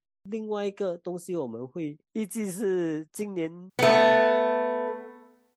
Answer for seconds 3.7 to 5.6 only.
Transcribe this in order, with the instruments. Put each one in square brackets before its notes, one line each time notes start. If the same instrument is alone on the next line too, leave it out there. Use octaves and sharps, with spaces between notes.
[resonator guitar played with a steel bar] A3 B3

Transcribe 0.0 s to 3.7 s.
另外一个东西，我们会预计是今年